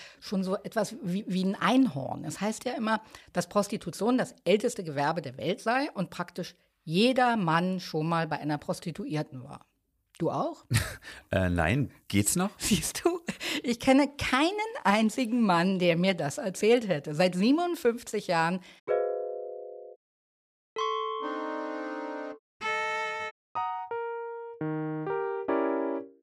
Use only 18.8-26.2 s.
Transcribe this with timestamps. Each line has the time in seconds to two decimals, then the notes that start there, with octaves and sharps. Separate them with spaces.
18.87 F#4 G#4 B4 C5 D#5 F5
20.76 A4 C6 C#6
21.22 C4 D4 D#4
22.61 A4 D#5
23.55 F#5 A#5 D#6
23.91 A#4
24.61 D#3
25.06 G4 A#4
25.48 C#4 E4 G4 A#4 C#5 D5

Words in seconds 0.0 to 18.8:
schon so etwas wie, wie ein Einhorn. Es heißt ja immer, dass Prostitution das älteste Gewerbe der Welt sei und praktisch jeder Mann schon mal bei einer Prostituierten war. Du auch? äh, nein, geht's noch? Siehst du, ich kenne keinen einzigen Mann, der mir das erzählt hätte. Seit 57 Jahren